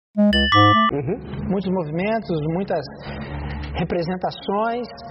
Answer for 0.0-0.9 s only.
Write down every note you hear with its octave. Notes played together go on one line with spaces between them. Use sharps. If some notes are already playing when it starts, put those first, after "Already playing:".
G#3
C#2 A6 F#7
G#2 D6 B6
A3